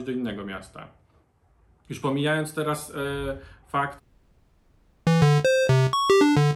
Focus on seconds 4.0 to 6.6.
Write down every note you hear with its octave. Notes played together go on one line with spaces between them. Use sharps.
E3
D3
C5
C3
C#6
G4
D4
D3